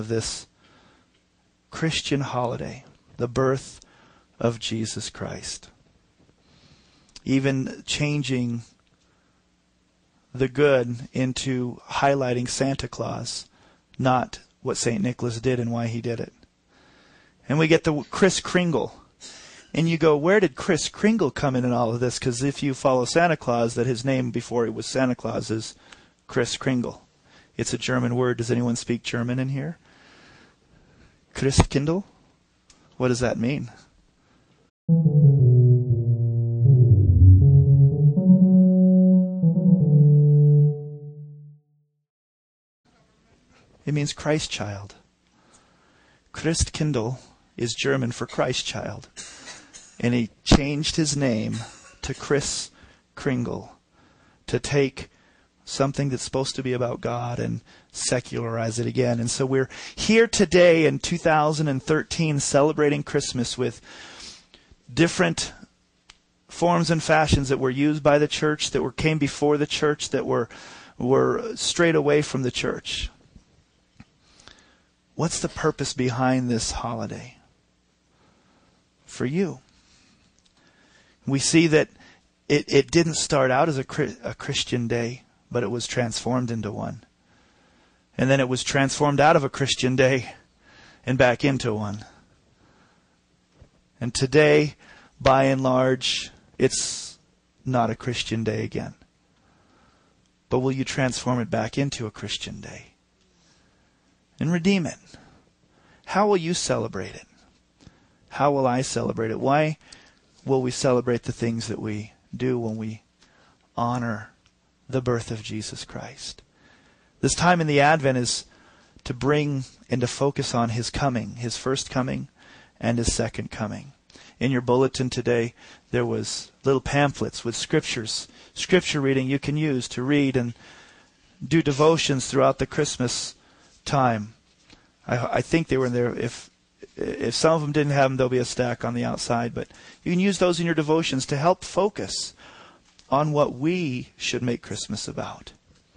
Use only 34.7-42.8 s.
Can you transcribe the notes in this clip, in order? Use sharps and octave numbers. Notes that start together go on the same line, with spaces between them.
E3
D3
C#3
B2
A#2
C#3
B2
A#2
G2
E2
F#2
C#3
C#3
D3
F#3
F#3
F#3
E3
F#3
E3
D3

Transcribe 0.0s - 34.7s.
of this Christian holiday, the birth of Jesus Christ. Even changing the good into highlighting Santa Claus, not what St. Nicholas did and why he did it. And we get the Kris Kringle. And you go, where did Kris Kringle come in in all of this? Because if you follow Santa Claus, that his name before he was Santa Claus is Kris Kringle. It's a German word. Does anyone speak German in here? Christkindl? What does that mean?